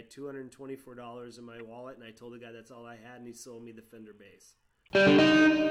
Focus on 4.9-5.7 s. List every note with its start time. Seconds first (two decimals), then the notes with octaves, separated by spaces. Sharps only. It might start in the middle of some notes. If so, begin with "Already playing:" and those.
4.95 G3
5.07 D3
5.19 D#4